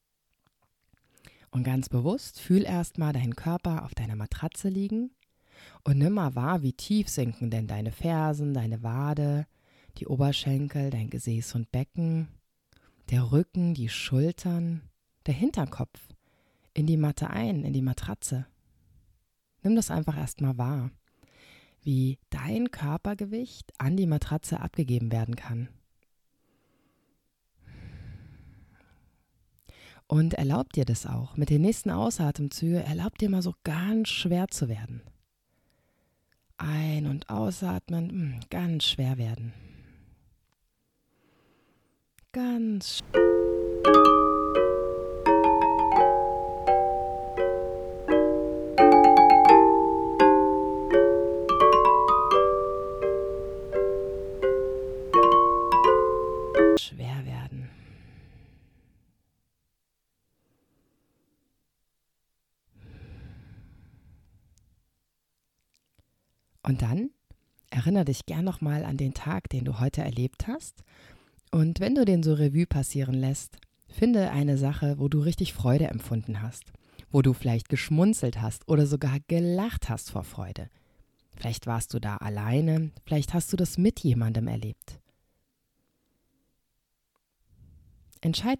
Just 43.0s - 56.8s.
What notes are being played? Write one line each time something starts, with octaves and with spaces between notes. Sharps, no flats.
F4 A4 C5
D#4 G#4 C#5 D6
D#6
D6
F#4 A#4 C#5
E4 G#4 C#5 A#5
A5
A#5
A5
G5
F#4 A#4 C#5 G#5
F#4 B4 D5 G5
F#4 A#4 C#5
D#4 F#4 A#4 D5
D4 F4 A4 C#5 G5
G#5
G5
G#5
G5
G#5
E4 G4 A#4 A5
D#4 G4 C5 A5
F4 G#4 C#5
D6
F#4 A4 D5 C#6
C6
B5
D#6
G4 B4 D5 D6
G4 A#4 D5
G4 B4 D5
G4 C5
F4 A#4 D5 C#6
C6
C#6
B5
F#4 A4 C5 C6
E4 G#4 C#5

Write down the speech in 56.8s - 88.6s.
schwer werden. Und dann erinnere dich gern nochmal an den Tag, den du heute erlebt hast. Und wenn du den so Revue passieren lässt, finde eine Sache, wo du richtig Freude empfunden hast, wo du vielleicht geschmunzelt hast oder sogar gelacht hast vor Freude. Vielleicht warst du da alleine, vielleicht hast du das mit jemandem erlebt. Entscheide